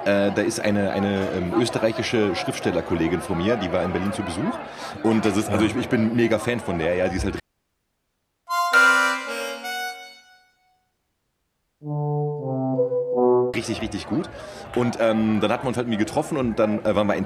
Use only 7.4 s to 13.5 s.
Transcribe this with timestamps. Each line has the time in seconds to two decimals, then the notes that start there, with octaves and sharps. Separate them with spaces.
8.49 F5 C6
8.73 C4 B4 D5 F6
9.26 A#3 C#4
9.63 F#5
11.84 D3
12.40 C3
12.75 B4
13.15 B2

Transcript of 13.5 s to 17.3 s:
richtig, richtig gut. Und ähm, dann hatten wir uns halt irgendwie getroffen und dann äh, waren wir ein